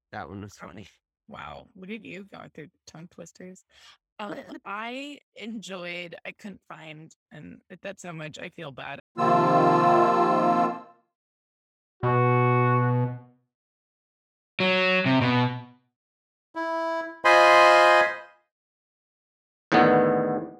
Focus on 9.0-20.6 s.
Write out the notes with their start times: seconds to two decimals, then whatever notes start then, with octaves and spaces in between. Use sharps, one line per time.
9.18 C3 D#3 F3 A#3 F4 E6
12.03 B2 F#4
14.60 F#3
15.06 C3
15.21 B2
16.55 E4
17.25 F4 C5 D#5 G#5 B5 C6
19.72 E2 A2 D3 D#3 B3